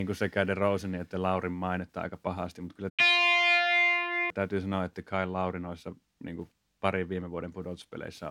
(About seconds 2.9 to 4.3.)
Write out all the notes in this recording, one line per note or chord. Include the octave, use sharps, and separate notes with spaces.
F4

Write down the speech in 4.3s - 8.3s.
täytyy sanoa, että Kyle Lauri noissa niin kuin parin viime vuoden pudotuspeleissä